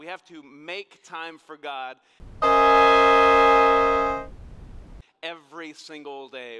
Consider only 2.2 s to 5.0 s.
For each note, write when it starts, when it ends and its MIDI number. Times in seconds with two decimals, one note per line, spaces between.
2.43 4.23 61
2.43 4.23 70
2.43 4.23 72
2.43 4.23 75
2.43 4.23 76
2.43 4.23 80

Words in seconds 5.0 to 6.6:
every single day.